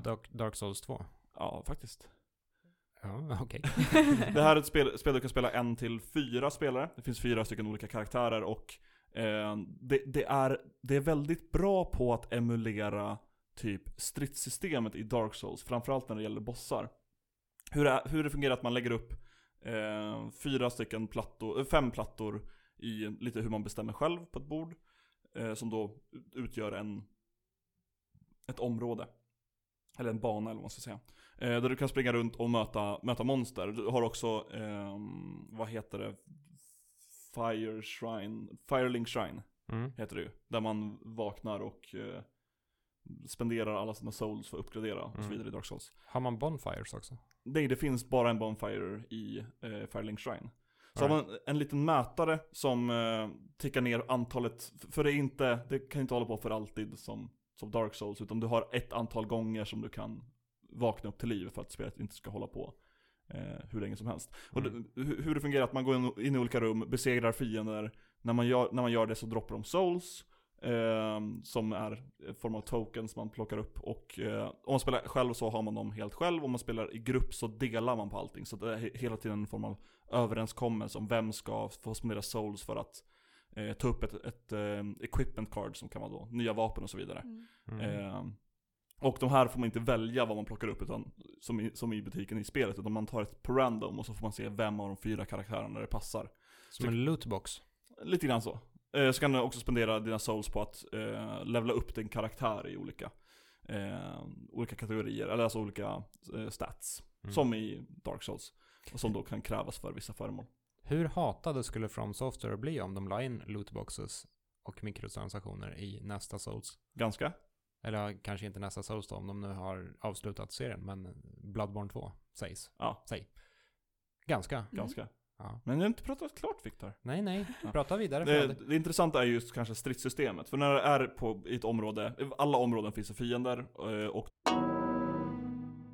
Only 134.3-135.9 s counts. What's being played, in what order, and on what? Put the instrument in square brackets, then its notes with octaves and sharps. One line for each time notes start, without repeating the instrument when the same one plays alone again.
[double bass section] A1 D#3 B3 [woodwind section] D#2 F#3 E4 [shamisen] D#4 F#4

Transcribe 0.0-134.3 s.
Dark, Dark Souls 2. Ja, faktiskt. Ja, okej. Det här är ett spel, spel du kan spela en till fyra spelare. Det finns fyra stycken olika karaktärer och eh, det, det, är, det är väldigt bra på att emulera typ stridssystemet i Dark Souls, framförallt när det gäller bossar. Hur det, hur det fungerar att man lägger upp eh, fyra stycken plattor, eh, fem plattor i lite hur man bestämmer själv på ett bord. Eh, som då utgör en, ett område. Eller en bana eller vad man ska säga. Eh, där du kan springa runt och möta, möta monster. Du har också, ehm, vad heter det? Fire Shrine, Firelink Shrine Mm. heter det ju. Där man vaknar och eh, spenderar alla sina souls för att uppgradera och så Mm. vidare i Dark Souls. Har man Bonfires också? Nej, det finns bara en Bonfire i eh, Firelink Shrine. Så All har man en liten mätare som eh, tickar ner antalet, för det är inte, det kan inte hålla på för alltid som, som Dark Souls, utan du har ett antal gånger som du kan vakna upp till liv för att spelet inte ska hålla på eh, hur länge som helst. Och Mm. det, hur det fungerar att man går in, in i olika rum, besegrar fiender, när man gör, när man gör det så droppar de souls, som är en form av tokens man plockar upp och eh, om man spelar själv så har man dem helt själv, om man spelar i grupp så delar man på allting. Så det är he- hela tiden en form av överenskommelse om vem ska få spendera souls för att eh, ta upp ett, ett eh, equipment card som kan vara då nya vapen och så vidare. Mm. Eh, och de här får man inte välja vad man plockar upp utan, som, i, som i butiken i spelet, utan man tar ett på random och så får man se vem av de fyra karaktärerna det passar. Som en lootbox. Lite grann så. Eh, så kan du också spendera dina souls på att eh, levla upp din karaktär i olika, eh, olika kategorier, eller alltså olika eh, stats. Mm. Som i Dark Souls. Och som då kan krävas för vissa föremål. Hur hatade skulle From Software bli om de la in lootboxes och mikrotransaktioner i nästa Souls? Ganska. Eller kanske inte nästa Souls då, om de nu har avslutat serien, men Bloodborne 2 sägs. Ja, Säg. Ganska. Mm. Ja. Men jag har inte pratat klart Viktor. Nej, nej. Prata vidare. Det, Fred. det intressanta är just kanske stridssystemet. För när det är på, i ett område, alla områden finns det fiender eh, och